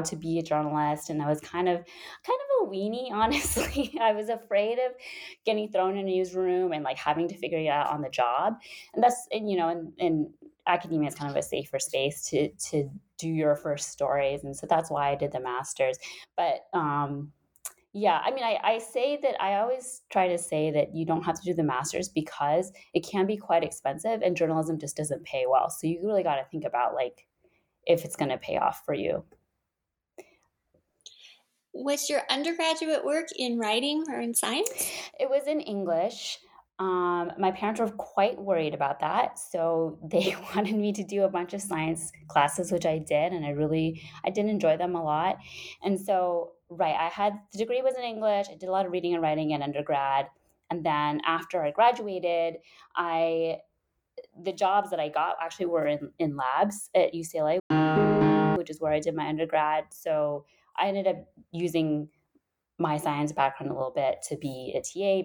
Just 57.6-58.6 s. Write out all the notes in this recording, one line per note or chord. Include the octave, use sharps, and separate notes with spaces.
D#3
G#3
D#3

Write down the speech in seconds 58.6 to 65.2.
which is where I did my undergrad. So I ended up using my science background a little bit to be a TA